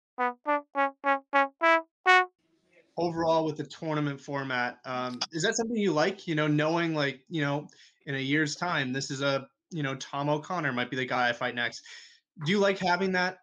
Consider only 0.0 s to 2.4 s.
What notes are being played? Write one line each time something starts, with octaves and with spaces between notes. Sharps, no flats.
B3
D4
C#4
C#4
C#4
E4
F#4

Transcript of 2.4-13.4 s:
Overall, with the tournament format, um, is that something you like? You know, knowing like you know, in a year's time, this is a you know Tom O'Connor might be the guy I fight next. Do you like having that?